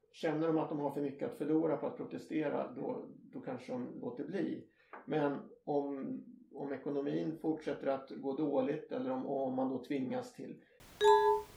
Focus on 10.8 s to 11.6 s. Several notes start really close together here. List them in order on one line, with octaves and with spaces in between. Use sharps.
G#4 A5 B5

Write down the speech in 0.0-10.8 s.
Känner de att de har för mycket att förlora på att protestera då, då kanske de låter bli. Men om, om ekonomin fortsätter att gå dåligt eller om, om man då tvingas till,